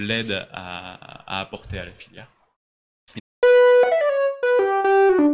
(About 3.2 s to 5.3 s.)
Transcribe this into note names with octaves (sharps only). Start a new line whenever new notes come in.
B4
F#5
E5
D5
C#5
B4
G4
G4
F#4
D4